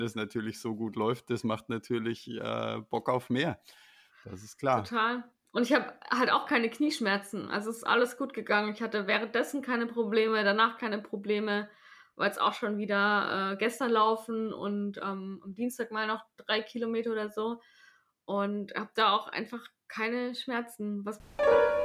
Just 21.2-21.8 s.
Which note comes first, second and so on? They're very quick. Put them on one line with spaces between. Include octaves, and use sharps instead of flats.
D5 C#5 A#4 B4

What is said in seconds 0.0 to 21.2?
das natürlich so gut läuft, das macht natürlich äh, Bock auf mehr. Das ist klar. Total. Und ich habe halt auch keine Knieschmerzen. Also es ist alles gut gegangen. Ich hatte währenddessen keine Probleme, danach keine Probleme. War jetzt auch schon wieder äh, gestern laufen und ähm, am Dienstag mal noch drei Kilometer oder so. Und habe da auch einfach keine Schmerzen, was